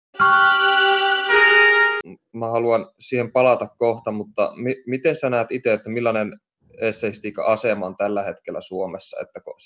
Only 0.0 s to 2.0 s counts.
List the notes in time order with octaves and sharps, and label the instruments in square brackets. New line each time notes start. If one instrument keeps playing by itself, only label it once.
[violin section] G4 F#6 [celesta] C#6 F6
[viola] G#4 [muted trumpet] A#4